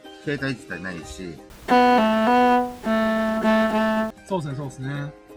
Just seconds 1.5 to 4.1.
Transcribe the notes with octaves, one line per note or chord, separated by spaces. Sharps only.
B3
A3
B3
A3
A3
A3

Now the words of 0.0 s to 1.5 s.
携帯自体ないし、